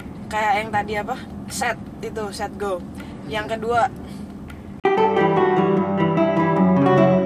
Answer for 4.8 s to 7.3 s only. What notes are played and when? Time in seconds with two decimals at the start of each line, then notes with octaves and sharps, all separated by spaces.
4.85 G4
4.97 G2 A4
5.16 E3 G3 G4
5.36 G2 F#4
5.56 E3 G3
5.77 G2
5.98 E3 G3
6.17 G2 E4
6.37 E3 G3
6.56 F#2
6.76 C#3
6.82 G3 F#4
6.96 F#2 E4